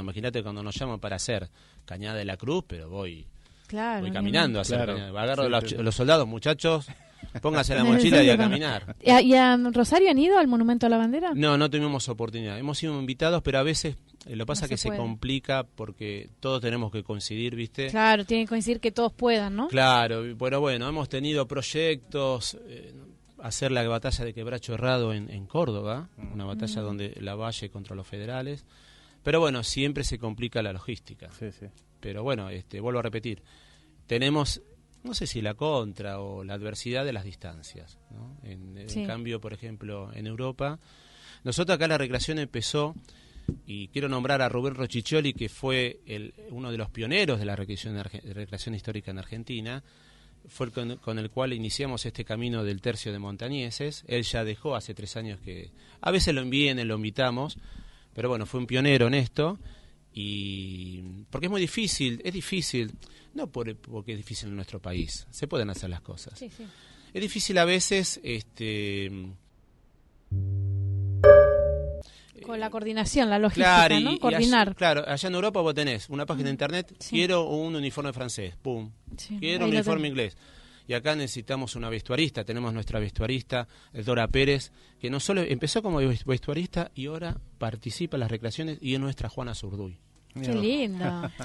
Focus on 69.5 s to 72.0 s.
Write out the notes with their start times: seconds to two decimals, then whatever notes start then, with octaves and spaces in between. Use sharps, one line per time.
70.31 G2
71.24 D2 G#4 C#5 D5
71.58 D2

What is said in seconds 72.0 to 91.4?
con la coordinación, la logística, ¿no? Coordinar. claro, allá en Europa vos tenés una página de internet, quiero un uniforme francés, pum. quiero un uniforme inglés. Y acá necesitamos una vestuarista, tenemos nuestra vestuarista, Dora Pérez, que no solo empezó como vestuarista y ahora participa en las recreaciones y es nuestra Juana Zurduy. Qué lindo.